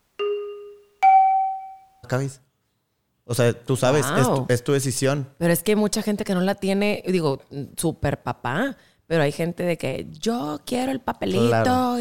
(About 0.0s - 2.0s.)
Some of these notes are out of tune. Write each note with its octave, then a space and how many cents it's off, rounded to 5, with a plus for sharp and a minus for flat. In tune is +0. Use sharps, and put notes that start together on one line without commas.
G#4 -25
G5 -35